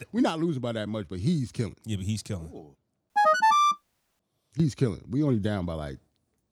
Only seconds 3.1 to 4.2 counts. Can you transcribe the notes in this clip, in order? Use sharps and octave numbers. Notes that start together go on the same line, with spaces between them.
G#5
D#5
F#6
A5
D6